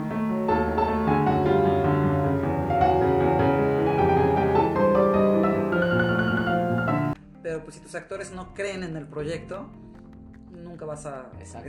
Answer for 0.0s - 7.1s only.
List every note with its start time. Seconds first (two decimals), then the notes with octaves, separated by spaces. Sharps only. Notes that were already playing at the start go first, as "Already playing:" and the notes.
Already playing: D#3 A3
0.11 A3
0.29 F#3
0.48 D#2 A4 A5
0.68 D#3
0.78 A4 A5
0.88 A3
1.07 D3 G#4 G#5
1.26 F#2 F#4 F#5
1.45 G3 F4 F5
1.65 F#2
1.84 D3
2.04 F#2
2.24 C#3
2.43 E2
2.62 F#3
2.70 F5
2.81 E2 F#4 F#5
3.01 C#3
3.20 E2
3.39 C#3
3.58 G#3
3.78 E3
3.86 G#5
3.98 F2 G4 G5
4.09 G5
4.16 C#3 G#4 G#5
4.36 G#3 G4 G5
4.55 E3 A4 A5
4.75 G2 C5 C6
4.95 G3 D5 D6
5.14 G2 D#5 D#6
5.33 E3
5.43 E5 E6
5.53 G2
5.72 F3 F6
5.82 F#6
5.91 A#2 F6
5.99 F#6
6.09 A3 F6
6.19 F#6
6.28 A#2 F6
6.37 F#6
6.47 F3 F5 F6
6.70 A#2
6.78 F6
6.88 D3 E5 E6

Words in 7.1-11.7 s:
pero pues si tus actores no creen en el proyecto, nunca vas a Exacto.